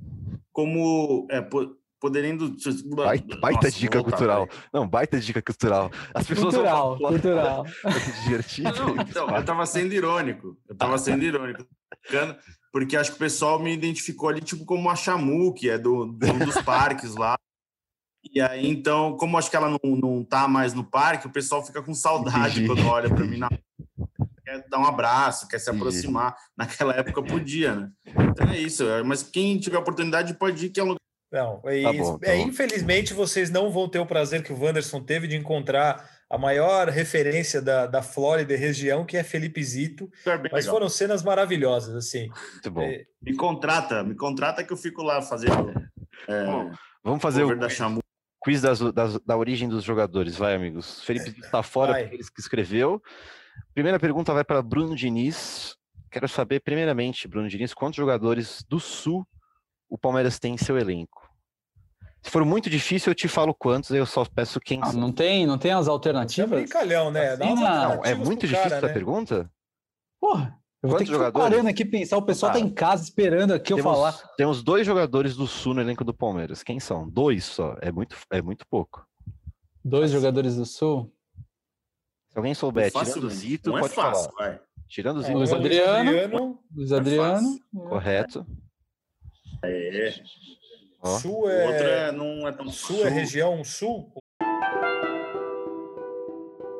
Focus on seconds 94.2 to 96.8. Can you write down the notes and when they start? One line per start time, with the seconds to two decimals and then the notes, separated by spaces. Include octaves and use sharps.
94.41 E4 A5
94.62 G5
94.72 G4 B4
94.82 F5
95.03 E4 E5
95.34 G4 B4
95.66 E4
95.97 G4 B4
96.28 E4
96.60 G4 B4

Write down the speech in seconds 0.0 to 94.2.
como é, podendo. Baita, baita Nossa, dica cultural. Não, baita dica cultural. As pessoas cultural, vão cultural. divertido. Não, então, eu tava sendo irônico. Eu tava sendo irônico. Porque acho que o pessoal me identificou ali, tipo, como a Chamu, que é do, do um dos parques lá. E aí, então, como acho que ela não, não tá mais no parque, o pessoal fica com saudade Entendi. quando olha para mim na quer dar um abraço, quer se aproximar. Naquela época podia, né? Então é isso. Mas quem tiver oportunidade pode ir, que é um lugar não, é, tá bom, tá é infelizmente vocês não vão ter o prazer que o Wanderson teve de encontrar a maior referência da, da Flórida e região, que é Felipe Zito. É mas legal. foram cenas maravilhosas, assim. Muito bom. É... Me contrata, me contrata que eu fico lá fazendo. É, bom, vamos fazer o da Chamu. quiz das, das, da origem dos jogadores, vai, amigos. Felipe está fora, porque ele que escreveu. Primeira pergunta vai para Bruno Diniz. Quero saber, primeiramente, Bruno Diniz, quantos jogadores do Sul o Palmeiras tem em seu elenco? Se for muito difícil, eu te falo quantos, eu só peço quem. Ah, não tem, não tem as alternativas? É brincalhão, né? Assim, não, é muito difícil cara, essa né? pergunta? Porra, eu vou ter que jogadores? parando aqui pensar, o pessoal ah, tá em casa esperando aqui temos, eu falar. Temos dois jogadores do Sul no elenco do Palmeiras. Quem são? Dois só. É muito, é muito pouco. Dois jogadores do Sul? Se alguém souber, tirando o Zito, não é pode é fácil, falar. Vai. Tirando o Zito. Luiz Adriano. Luiz Adriano. Correto. É. Sul é... O outro é, não é tão sul. Sul é região sul?